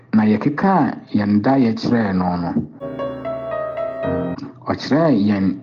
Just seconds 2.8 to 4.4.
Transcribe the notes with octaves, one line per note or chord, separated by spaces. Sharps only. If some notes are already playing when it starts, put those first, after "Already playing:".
Already playing: D2 C3 D#3 C#5
C#5
E5
D#5
E5
F#1 F2 C3 D#3 D#5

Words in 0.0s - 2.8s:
na yɛkekaa yɛn daeɛ kyerɛɛ no no